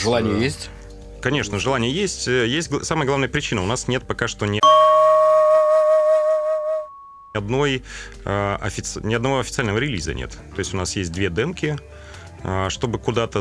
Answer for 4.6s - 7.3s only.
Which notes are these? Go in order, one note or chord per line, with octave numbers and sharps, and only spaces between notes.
D#5 C#6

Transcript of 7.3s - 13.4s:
одной э, офици- ни одного официального релиза нет. То есть у нас есть две демки. Э, Чтобы куда-то